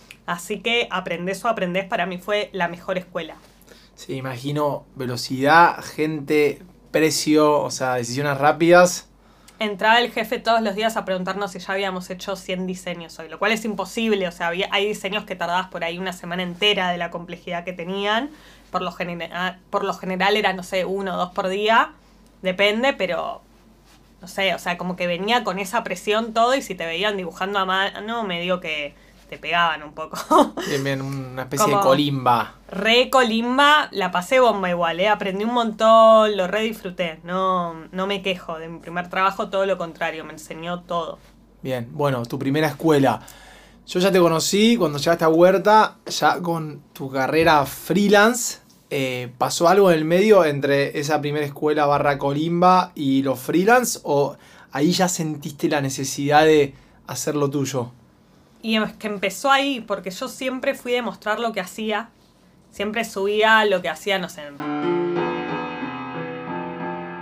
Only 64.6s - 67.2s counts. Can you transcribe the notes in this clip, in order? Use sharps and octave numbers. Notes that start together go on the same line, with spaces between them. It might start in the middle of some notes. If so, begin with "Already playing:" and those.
Already playing: D2 D3
F3
E2
E2
C3
E3
F2
F2